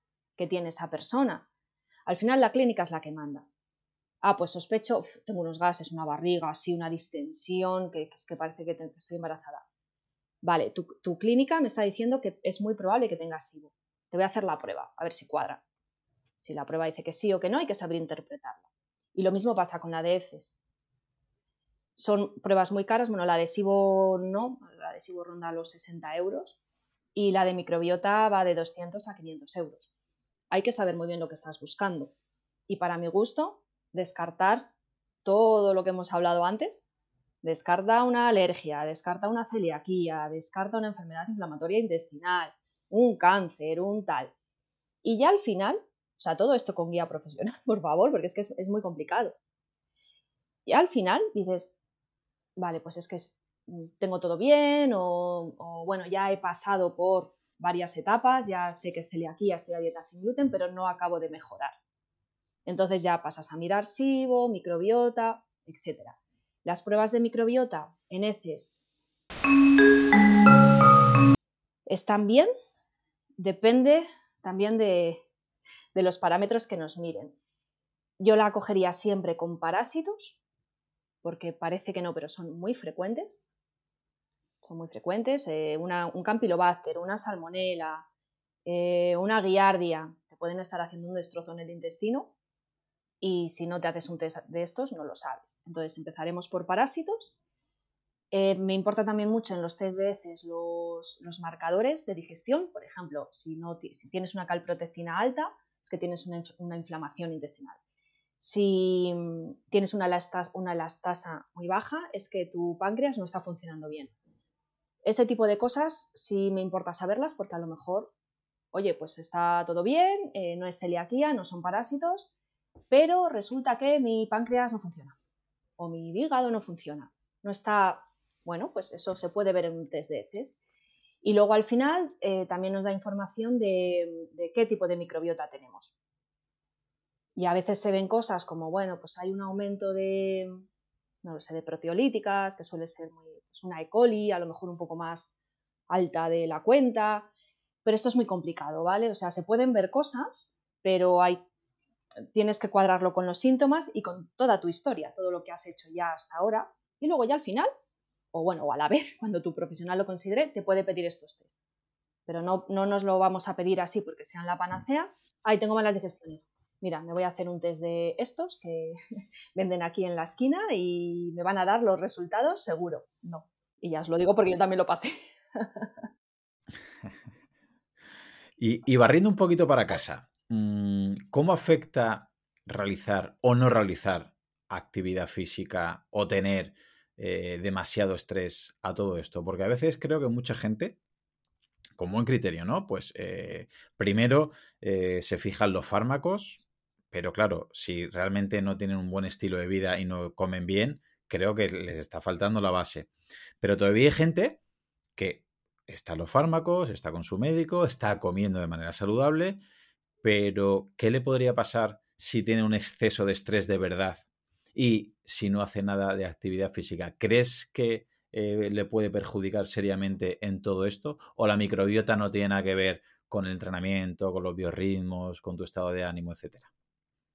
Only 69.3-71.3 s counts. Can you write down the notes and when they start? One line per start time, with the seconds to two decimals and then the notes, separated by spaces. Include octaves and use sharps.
69.44 C#4
69.78 G#4
70.13 G#3
70.46 C#3
70.81 B2
71.15 C#4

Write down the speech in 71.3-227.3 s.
están bien, depende también de, de los parámetros que nos miren. Yo la cogería siempre con parásitos, porque parece que no, pero son muy frecuentes. Son muy frecuentes. Eh, un campylobacter, una salmonela, eh, una guiardia, te pueden estar haciendo un destrozo en el intestino y si no te haces un test de estos no lo sabes. Entonces empezaremos por parásitos. Eh, me importa también mucho en los test de heces los, marcadores de digestión. Por ejemplo, si, no, si tienes una calprotectina alta, es que tienes una inflamación intestinal. Si mm, tienes una, una elastasa muy baja, es que tu páncreas no está funcionando bien. Ese tipo de cosas sí me importa saberlas porque a lo mejor, oye, pues está todo bien, eh, no es celiaquía, no son parásitos, pero resulta que mi páncreas no funciona o mi hígado no funciona. No está, bueno, pues eso se puede ver en un test de. Y luego al final eh, también nos da información de qué tipo de microbiota tenemos. Y a veces se ven cosas como, bueno, pues hay un aumento de, no lo sé, de proteolíticas, que suele ser muy, pues una E. coli, a lo mejor un poco más alta de la cuenta, pero esto es muy complicado, ¿vale? O sea, se pueden ver cosas, pero hay, tienes que cuadrarlo con los síntomas y con toda tu historia, todo lo que has hecho ya hasta ahora, y luego ya al final, o bueno, o a la vez, cuando tu profesional lo considere, te puede pedir estos test. Pero no, no nos lo vamos a pedir así porque sean la panacea. Ahí tengo malas digestiones mira, me voy a hacer un test de estos que venden aquí en la esquina y me van a dar los resultados seguro. No. Y ya os lo digo porque yo también lo pasé. y, barriendo un poquito para casa, mm, ¿cómo afecta realizar o no realizar actividad física o tener eh, demasiado estrés a todo esto? Porque a veces creo que mucha gente con buen criterio, ¿no? Pues eh, primero eh, se fijan los fármacos, pero claro, si realmente no tienen un buen estilo de vida y no comen bien, creo que les está faltando la base. Pero todavía hay gente que está en los fármacos, está con su médico, está comiendo de manera saludable, pero ¿qué le podría pasar si tiene un exceso de estrés de verdad y si no hace nada de actividad física? ¿Crees que eh, le puede perjudicar seriamente en todo esto? ¿O la microbiota no tiene nada que ver con el entrenamiento, con los biorritmos, con tu estado de ánimo, etcétera?